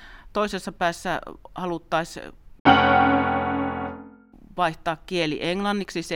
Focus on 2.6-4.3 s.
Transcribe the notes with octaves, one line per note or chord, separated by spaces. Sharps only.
F1 C#4 F#5 G5 F6 F#7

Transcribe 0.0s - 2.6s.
toisessa päässä haluttaisiin